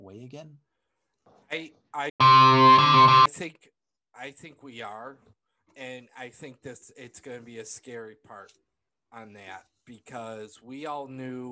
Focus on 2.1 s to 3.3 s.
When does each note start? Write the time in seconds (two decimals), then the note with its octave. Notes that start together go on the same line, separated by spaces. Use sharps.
2.20 C3
2.78 D3
2.94 C3
3.08 C3